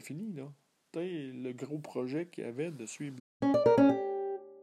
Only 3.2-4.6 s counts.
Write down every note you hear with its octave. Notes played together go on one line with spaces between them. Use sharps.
C#4
D5
A#4
C#4
G4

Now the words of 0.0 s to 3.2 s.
fini, là le gros projet qu'il avait de suivre